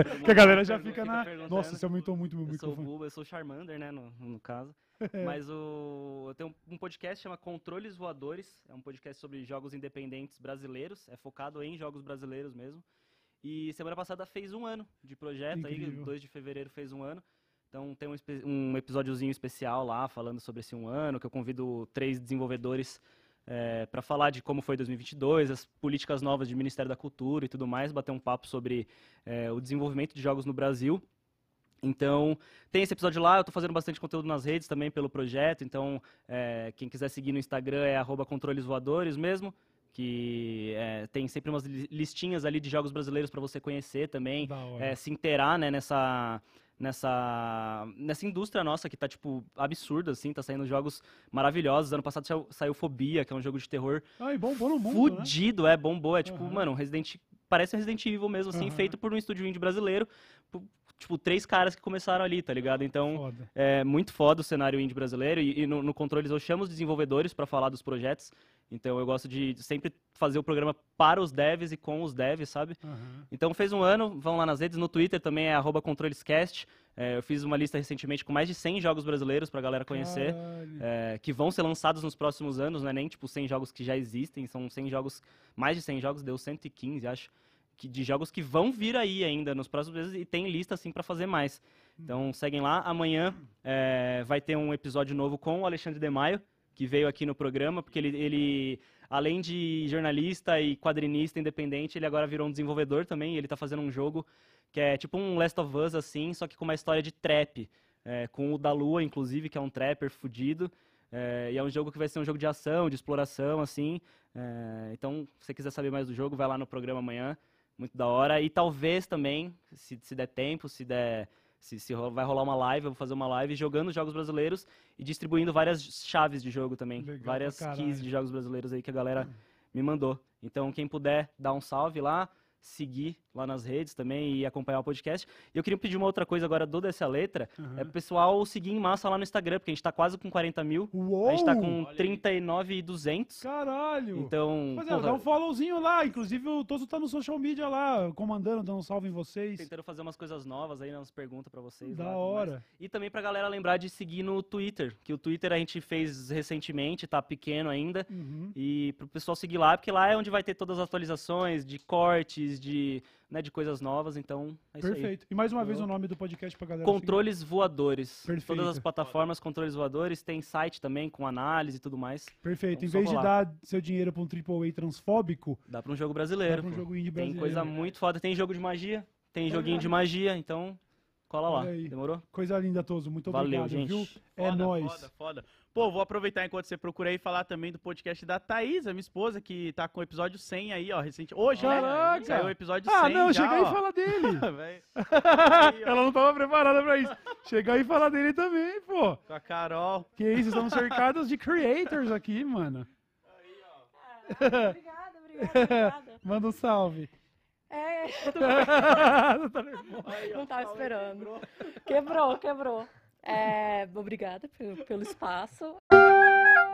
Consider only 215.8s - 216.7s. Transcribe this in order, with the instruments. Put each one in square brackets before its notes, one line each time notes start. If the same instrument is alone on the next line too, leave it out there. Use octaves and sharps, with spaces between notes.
[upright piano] G4 [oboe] F5
[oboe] G5
G#5
G5
G#5
F5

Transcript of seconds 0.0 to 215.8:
todo que a galera já fica fica na. Nossa, você aumentou muito meu Eu sou o microfone. Buba, eu sou o Charmander, né, no, no caso. Mas o, eu tenho um podcast que chama Controles Voadores. É um podcast sobre jogos independentes brasileiros. É focado em jogos brasileiros mesmo. E semana passada fez um ano de projeto Incrível. aí, 2 de fevereiro fez um ano. Então tem um, um episódiozinho especial lá falando sobre esse um ano, que eu convido três desenvolvedores para falar de como foi 2022, as políticas novas de Ministério da Cultura e tudo mais, bater um papo sobre eh, o desenvolvimento de jogos no Brasil. Então, tem esse episódio lá, eu estou fazendo bastante conteúdo nas redes também pelo projeto, então eh, quem quiser seguir no Instagram é arroba controles voadores mesmo, que é, tem sempre umas li- listinhas ali de jogos brasileiros para você conhecer também, é, se inteirar, né, nessa nessa nessa indústria nossa que tá tipo absurda assim, tá saindo jogos maravilhosos. Ano passado saiu, saiu Fobia, que é um jogo de terror Ai, bom, bom no mundo, né? fudido, é bombou, é tipo, Aham. mano, Resident parece um Resident Evil mesmo assim, Aham. feito por um estúdio indie brasileiro, tipo três caras que começaram ali, tá ligado? Então, Foda. é muito foda o cenário indie brasileiro e, e no, no Controles eu chamo os desenvolvedores para falar dos projetos. Então eu gosto de sempre fazer o programa para os devs e com os devs, sabe? Aham. Então fez um ano, vão lá nas redes, no Twitter também é arroba controlescast. É, eu fiz uma lista recentemente com mais de 100 jogos brasileiros pra galera conhecer, é, que vão ser lançados nos próximos anos, não é nem tipo 100 jogos que já existem, são 100 jogos, mais de 100 jogos, deu 115, acho, que, de jogos que vão vir aí ainda nos próximos meses e tem lista assim pra fazer mais. Então seguem lá, amanhã é, vai ter um episódio novo com o Alexandre de Maio, que veio aqui no programa, porque ele, ele, além de jornalista e quadrinista independente, ele agora virou um desenvolvedor também, ele tá fazendo um jogo que é tipo um Last of Us, assim, só que com uma história de trap, é, com o da Lua, inclusive, que é um trapper fudido, é, e é um jogo que vai ser um jogo de ação, de exploração, assim, é, então, se você quiser saber mais do jogo, vai lá no programa amanhã, muito da hora, e talvez também, se, se der tempo, se der... Se, se vai rolar uma live, eu vou fazer uma live jogando jogos brasileiros e distribuindo várias chaves de jogo também. Legal várias keys de jogos brasileiros aí que a galera me mandou. Então, quem puder dar um salve lá, seguir lá nas redes também e acompanhar o podcast. E eu queria pedir uma outra coisa agora do Dessa Letra, é pro pessoal seguir em massa lá no Instagram, porque a gente tá quase com 40 mil. Uou! A gente tá com Olha aí. 39,200. Caralho! Então, Rapaziada, porra, dá um followzinho lá. Inclusive, o Toso tá no social media lá, comandando, dando um salve em vocês. tentando fazer umas coisas novas aí, né, umas perguntas pra vocês. Da lá, hora. E também pra galera lembrar de seguir no Twitter, que o Twitter a gente fez recentemente, tá pequeno ainda. Uhum. E pro pessoal seguir lá, porque lá é onde vai ter todas as atualizações de cortes, de, né, de coisas novas, então é isso aí. Perfeito. E mais uma vez o nome do podcast pra galera. Controles voadores. Perfeito. Todas as plataformas, controles voadores, tem site também com análise e tudo mais. seguir. Perfeito. Então, em vez de dar seu dinheiro pra um AAA transfóbico, Dá pra um jogo brasileiro. Dá pra um jogo indie tem brasileiro. coisa muito foda. Tem jogo de magia, tem joguinho aí. de magia, então cola lá. Aí. Demorou? coisa linda, Toso. Muito Valeu, obrigado, gente. viu? É Foda, nóis. Foda, foda. Pô, vou aproveitar enquanto você procura aí e falar também do podcast da Thaís, a minha esposa, que tá com o episódio 100 aí, ó, recente. Hoje, Caraca! né? Saiu o episódio 100 Ah, não, já, chega aí e ó. fala dele. Aí, ó, Ela não tava preparada pra isso. Chega aí e fala dele também, pô. Com a Carol. Que isso, estamos cercados de creators aqui, mano. Obrigada, obrigada, obrigada. Manda um salve. É, Tá não tava esperando. Quebrou, quebrou. É, obrigada pelo, pelo espaço.